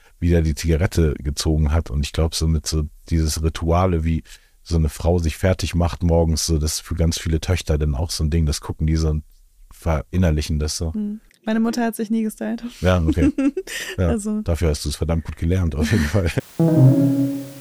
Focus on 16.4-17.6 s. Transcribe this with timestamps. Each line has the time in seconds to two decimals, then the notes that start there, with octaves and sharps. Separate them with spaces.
16.60 E3
16.68 D#4
16.77 C3
16.85 C#4